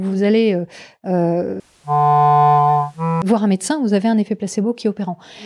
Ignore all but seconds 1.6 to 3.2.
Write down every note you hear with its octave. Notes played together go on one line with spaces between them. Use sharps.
D3
E3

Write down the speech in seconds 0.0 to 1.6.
vous allez euh, euh,